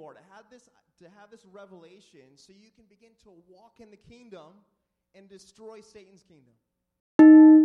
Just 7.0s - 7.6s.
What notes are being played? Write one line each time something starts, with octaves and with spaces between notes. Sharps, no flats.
D#4